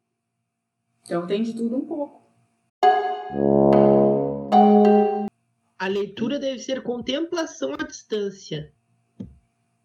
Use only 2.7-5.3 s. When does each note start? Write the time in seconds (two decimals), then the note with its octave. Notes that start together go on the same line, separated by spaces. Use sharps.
2.83 G#4 F#5
3.33 C#2
3.73 B3
4.52 F#3 G#3 F#5 G5
4.85 G4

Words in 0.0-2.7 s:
Então tem de tudo um pouco.